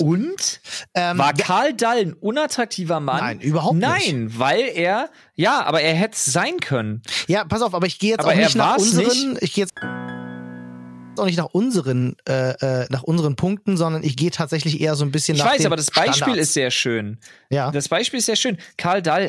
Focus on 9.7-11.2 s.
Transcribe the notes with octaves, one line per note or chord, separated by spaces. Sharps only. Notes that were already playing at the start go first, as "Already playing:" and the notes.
G#6
B2 F#3 B3 F#6
G#6